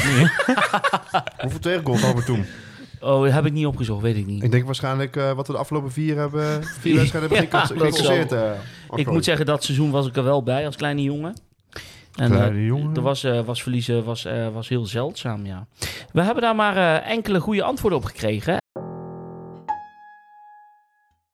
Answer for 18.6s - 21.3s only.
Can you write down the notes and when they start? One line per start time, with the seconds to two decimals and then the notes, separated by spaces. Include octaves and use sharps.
18.76 E1
19.68 G#5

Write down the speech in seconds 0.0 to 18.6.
of niet? Hoeveel tegengoals hadden we toen? Oh, dat heb ik niet opgezocht, weet ik niet. Ik denk waarschijnlijk eh, wat we de afgelopen vier hebben... Vier wedstrijden hebben Ja, gecasseerd. zal. eh, Ik moet zeggen, dat seizoen was ik er wel bij als kleine jongen. En, Kleine eh, jongen. Er was, was verliezen was, eh, was heel zeldzaam, ja. We hebben daar maar eh, enkele goede antwoorden op gekregen.